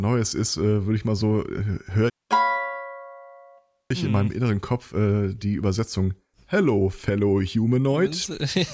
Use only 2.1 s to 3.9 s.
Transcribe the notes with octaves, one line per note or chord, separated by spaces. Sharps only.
C#5 F5 B5